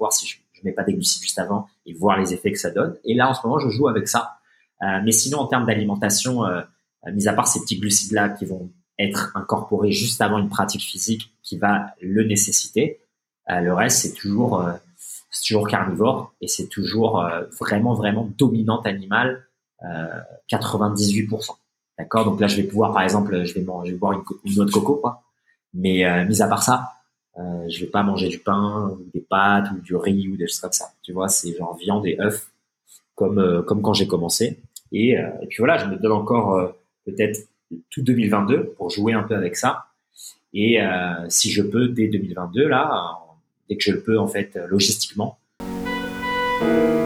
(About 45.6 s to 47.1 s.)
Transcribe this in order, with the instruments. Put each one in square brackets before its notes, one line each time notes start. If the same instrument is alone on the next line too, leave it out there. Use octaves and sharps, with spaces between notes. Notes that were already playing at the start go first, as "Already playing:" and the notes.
Already playing: [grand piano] F#3 A#3 C#4
[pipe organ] B4
B4
[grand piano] D#3 A#3 E4 G#4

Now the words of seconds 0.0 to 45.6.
voir si je, je mets pas des glucides juste avant et voir les effets que ça donne. Et là, en ce moment, je joue avec ça. Euh, mais sinon, en termes d'alimentation, euh, mis à part ces petits glucides-là qui vont être incorporés juste avant une pratique physique qui va le nécessiter, euh, le reste, c'est toujours, euh, toujours carnivore et c'est toujours euh, vraiment, vraiment dominante animale, 98%. D'accord? Donc là, je vais pouvoir, par exemple, je vais, manger, boire une, une noix de coco, quoi. Mais mis à part ça, euh, je vais pas manger du pain ou des pâtes ou du riz ou des choses comme ça. Tu vois, c'est genre viande et œufs comme comme quand j'ai commencé. Et, et, puis voilà, je me donne encore peut-être tout 2022 pour jouer un peu avec ça. Et euh, si je peux dès 2022 là, dès que je le peux en fait logistiquement,